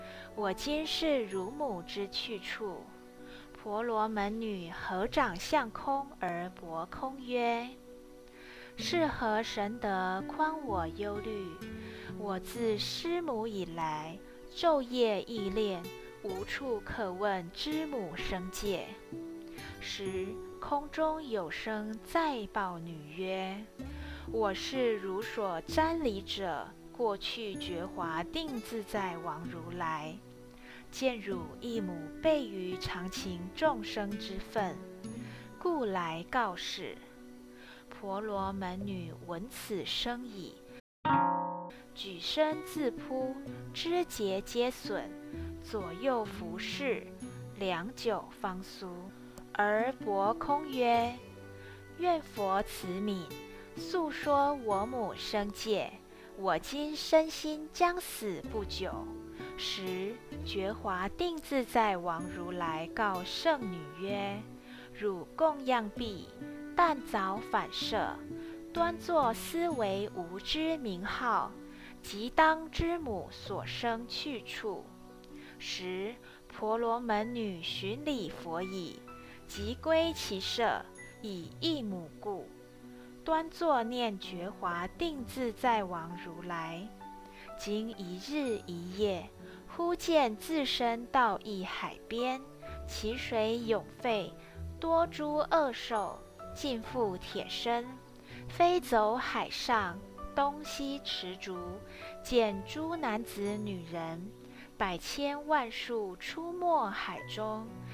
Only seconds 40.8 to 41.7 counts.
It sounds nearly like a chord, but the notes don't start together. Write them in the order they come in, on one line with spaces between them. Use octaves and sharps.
D#4 C#4 F3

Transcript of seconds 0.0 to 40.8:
我今是汝母之去处。”婆罗门女合掌向空而薄空曰：“是何神德宽我忧虑？我自师母以来，昼夜忆恋。”无处可问知母生界。时空中有声再报女曰：“我是如所瞻礼者，过去觉华定自在王如来。见汝一母备于常情众生之分，故来告示。”婆罗门女闻此声已，